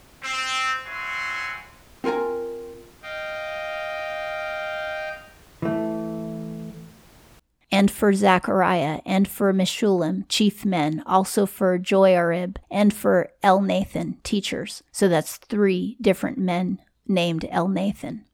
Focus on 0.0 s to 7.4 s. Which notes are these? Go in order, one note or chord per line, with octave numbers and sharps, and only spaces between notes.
C4
C4 E4 F#4 C#5 G#5 C6
C4 F4 A#4 G#5 A#5
D#5 F5 G5
E3 A3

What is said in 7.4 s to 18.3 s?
and for Zechariah, and for Meshullam, chief men, also for Joiarib, and for Elnathan, teachers. So that's three different men named Elnathan.